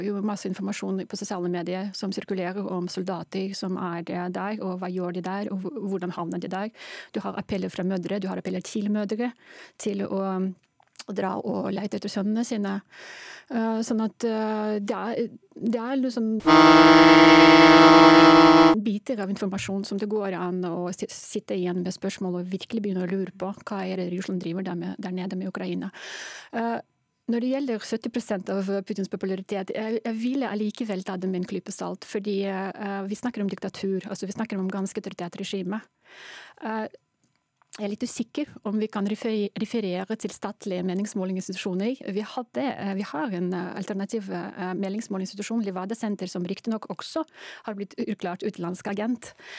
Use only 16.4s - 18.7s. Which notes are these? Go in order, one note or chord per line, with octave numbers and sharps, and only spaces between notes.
D#3 E3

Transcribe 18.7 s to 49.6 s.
biter av informasjon som det går an å sitte igjen med spørsmål og virkelig begynne å lure på hva er det Russland driver der, med, der nede med Ukraina. Eh, når det gjelder 70% av Putins popularitet, jeg vil allikevel ta det med en klype salt. Fordi vi snakker om diktatur, altså vi snakker om ganske autoritært regime. Jeg er litt usikker om vi kan referere til statlige meningsmålingsinstitusjoner. Vi, hadde, eh, vi har en eh, alternativ meningsmålinginstitusjon, meningsmålingsinstitusjon, Livada Senter, som riktignok også har blitt utklart utenlandsk agent.